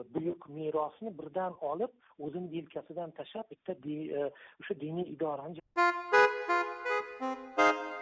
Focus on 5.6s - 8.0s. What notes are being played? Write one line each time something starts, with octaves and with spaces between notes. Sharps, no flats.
F4
G#4 B4
F4
G#4 B4
C4
D#4 G#4 C5 F5